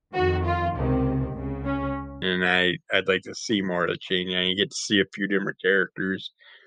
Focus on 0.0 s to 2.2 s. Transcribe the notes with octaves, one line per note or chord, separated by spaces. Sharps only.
F2 D#3 F#4
F4
C#2 C3 D#3
C#2 C#3
C#4